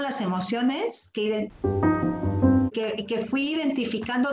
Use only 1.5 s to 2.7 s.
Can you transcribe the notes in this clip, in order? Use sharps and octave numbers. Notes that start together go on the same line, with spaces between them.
G2 G4
F3 D#4
F3 D#4
G2
G2 C4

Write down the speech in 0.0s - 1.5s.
las emociones que,